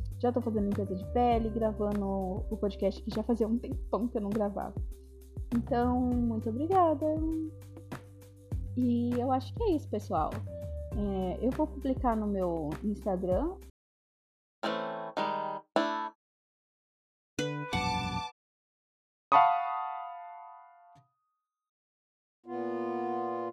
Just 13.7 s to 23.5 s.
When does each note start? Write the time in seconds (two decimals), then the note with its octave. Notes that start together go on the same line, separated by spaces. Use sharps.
14.63 E3 G#3 A3 C4 C#4
15.17 D#3 G3 G#3
15.76 A3 D4 E4
17.39 D3 B4
17.73 E1 A#1 F#2 F#5 A5 D6
19.32 F5 F#5 A5 B5 C#6 D#6
22.46 A#2 B3 F4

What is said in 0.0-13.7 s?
já tô fazendo limpeza de pele, gravando o podcast que já fazia um tempão que eu não gravava. Então, muito obrigada. E eu acho que é isso, pessoal. É, eu vou publicar no meu Instagram,